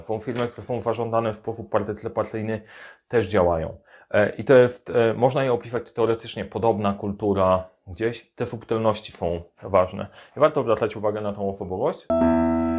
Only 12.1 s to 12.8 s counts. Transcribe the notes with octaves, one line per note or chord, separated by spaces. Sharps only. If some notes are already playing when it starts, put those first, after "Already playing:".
Already playing: E2 E5
E2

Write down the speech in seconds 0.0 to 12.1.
Są firmy, które są zarządzane w sposób partycypacyjny, też działają. E, I to jest, e, można je opisać teoretycznie, podobna kultura, gdzieś te subtelności są ważne. I warto zwracać uwagę na tą osobowość.